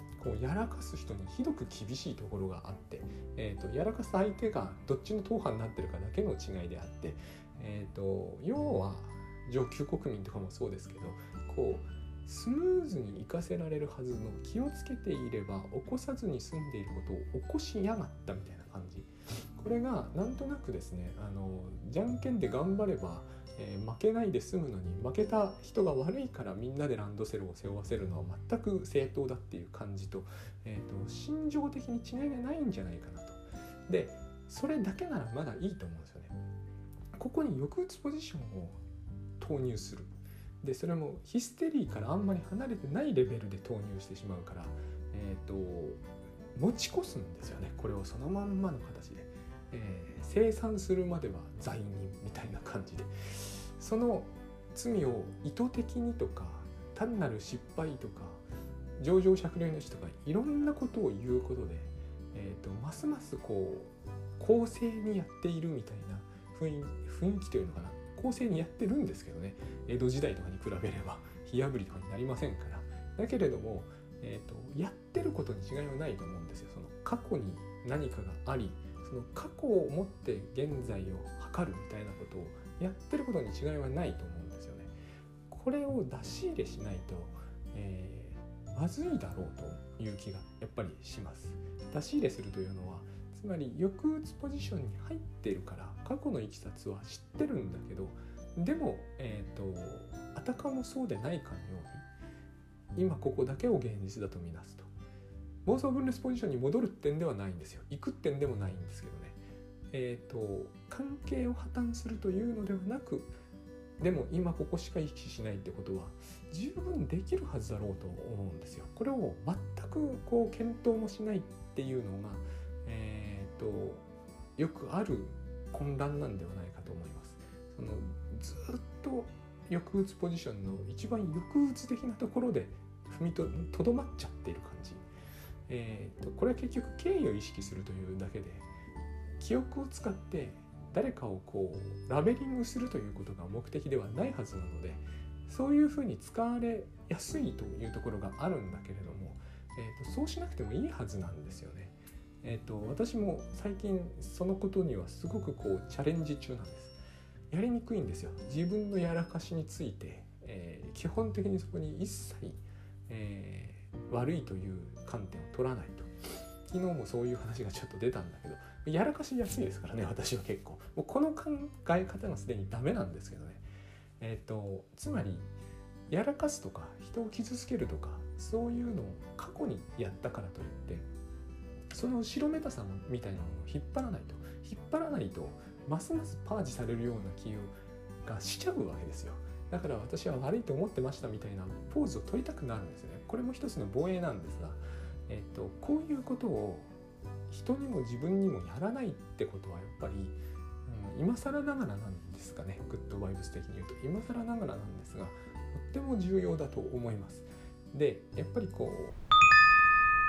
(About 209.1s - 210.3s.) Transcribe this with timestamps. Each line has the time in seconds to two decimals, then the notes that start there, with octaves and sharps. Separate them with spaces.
209.31 D#6
209.41 D#7
209.51 A6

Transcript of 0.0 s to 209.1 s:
こうやらかす人にひどく厳しいところがあって、えーと、やらかす相手がどっちの党派になってるかだけの違いであって、えーと要は上級国民とかもそうですけどこうスムーズに活かせられるはずの気をつけていれば起こさずに済んでいることを起こしやがったみたいな感じこれがなんとなくですねあのじゃんけんで頑張れば、えー、負けないで済むのに負けた人が悪いからみんなでランドセルを背負わせるのは全く正当だっていう感じと,、えーと、心情的に違いがないんじゃないかなと。でそれだけならまだいいと思うんですよね。ここに抑うつポジションを投入するでそれもヒステリーからあんまり離れてないレベルで投入してしまうから、えーと、持ち越すんですよねこれをそのまんまの形で、えー、生産するまでは罪人みたいな感じで。その罪を意図的にとか単なる失敗とか上場酌量の死とかいろんなことを言うことで、えーと、ますますこう公正にやっているみたいな雰囲気というのかな。公正にやってるんですけどね。江戸時代とかに比べれば火あぶりとかになりませんから。だけれども、えーと、やってることに違いはないと思うんですよ。その過去に何かがありその過去をもって現在を測るみたいなことをやってることに違いはないと思うんですよね。これを出し入れしないと、えー、まずいだろうという気がやっぱりします。出し入れするというのはつまり抑うつポジションに入っているから過去のいきさつは知ってるんだけどでも、えーと、あたかもそうでないかのように今ここだけを現実だとみなすと。妄想分裂ポジションに戻る点ではないんですよ行く点でもないんですけどねえっ、ー、と関係を破綻するというのではなくでも今ここしか意識しないってことは十分できるはずだろうと思うんですよ。これを全くこう検討もしないっていうのが、えーと、よくある混乱なんではないかと思います。そのずっと抑うつポジションの一番抑うつ的なところで踏みとどまっちゃっている感じ。えーとこれは結局敬意を意識するというだけで記憶を使って誰かをこうラベリングするということが目的ではないはずなのでそういうふうに使われやすいというところがあるんだけれども、えーと、そうしなくてもいいはずなんですよね。えーと、私も最近そのことにはすごくこうチャレンジ中なんです。やりにくいんですよ。自分のやらかしについて、えー、基本的にそこに一切、えー、悪いという観点を取らないと。昨日もそういう話がちょっと出たんだけどやらかしやすいですからね私は結構。もうこの考え方がすでにダメなんですけどね。えっ、ー、とつまりやらかすとか人を傷つけるとかそういうのを過去にやったからといってその後ろめたさみたいなものを引っ張らないと。引っ張らないとますますパージされるような気がしちゃうわけですよ。だから私は悪いと思ってましたみたいなポーズを取りたくなるんですよねこれも一つの防衛なんですが、えっと、こういうことを人にも自分にもやらないってことはやっぱり、うん、今更ながらなんですかねグッドバイブス的に言うと今更ながらなんですがとっても重要だと思います。でやっぱりこ